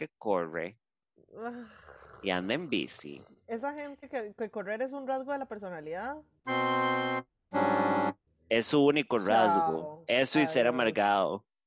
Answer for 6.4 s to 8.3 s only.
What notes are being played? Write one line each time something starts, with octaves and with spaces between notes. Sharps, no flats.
B2 C4 C6 G6
G#2 F#3 G3 C#4 D4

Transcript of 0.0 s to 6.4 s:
que corre Ah, y anda en bici. Esa gente que, que correr es un rasgo de la personalidad.